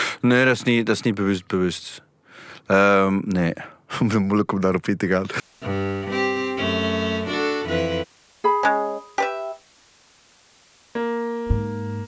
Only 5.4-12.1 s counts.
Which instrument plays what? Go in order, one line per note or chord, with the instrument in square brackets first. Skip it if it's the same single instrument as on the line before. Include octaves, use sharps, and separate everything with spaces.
[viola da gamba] G2
C4 G4
F#2 A3 C#4
D4 F#4 A4
F2 E3 B4
[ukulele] G#4 B5
[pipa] G#3 C#4
G4 B4 E5
[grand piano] A#3
[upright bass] G#2